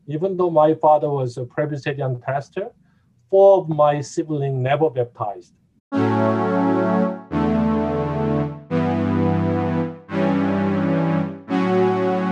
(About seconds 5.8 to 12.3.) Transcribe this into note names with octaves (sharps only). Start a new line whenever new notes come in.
A2 F#3 A3 C#4
E2 D3 A3
G2 E3 B3
G2 E3 G3 C#4
A2 F#3 C#4 F#4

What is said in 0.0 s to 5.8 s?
Even though my father was a Presbyterian pastor, four of my siblings never baptized